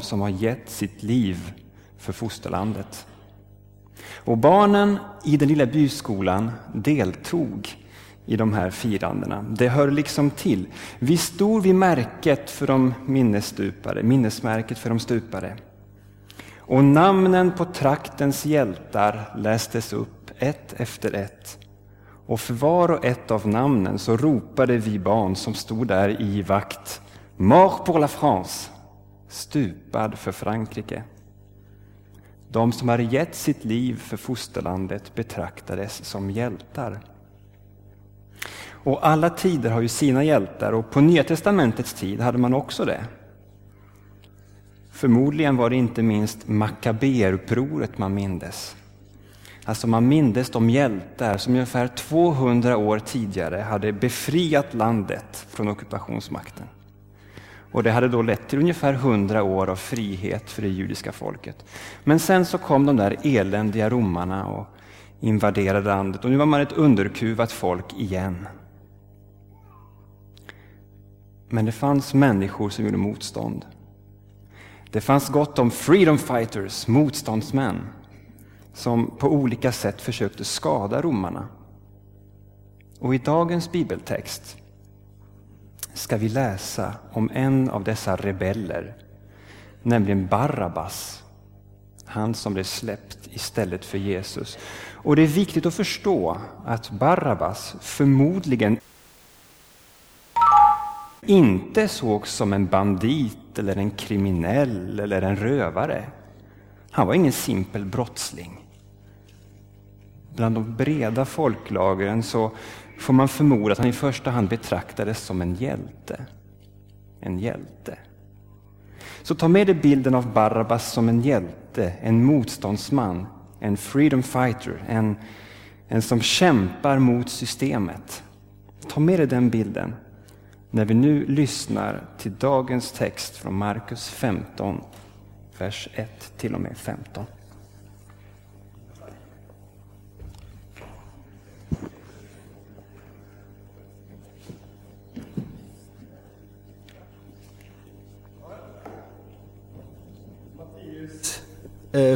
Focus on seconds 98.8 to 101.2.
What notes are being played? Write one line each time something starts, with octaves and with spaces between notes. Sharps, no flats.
A#5
E6
D6
G#5
A5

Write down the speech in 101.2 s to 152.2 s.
inte sågs som en bandit eller en kriminell eller en rövare. Han var ingen simpel brottsling. Bland de breda folklagren så får man förmoda att han i första hand betraktades som en hjälte. En hjälte. Så ta med dig bilden av Barabbas som en hjälte, en motståndsman, en freedom fighter, en, en som kämpar mot systemet. Ta med dig den bilden när vi nu lyssnar till dagens text från Markus 15, vers 1 till och med 15. Eh,